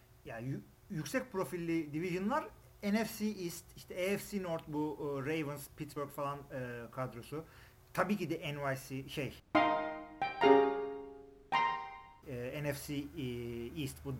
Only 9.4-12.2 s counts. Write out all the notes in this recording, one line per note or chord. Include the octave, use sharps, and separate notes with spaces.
D#4 D#5 F5 G5 C6
G5
C#4 G4 G#4 F5 A#5
G5 A#5 C6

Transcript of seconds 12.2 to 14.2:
e, NFC e, East bu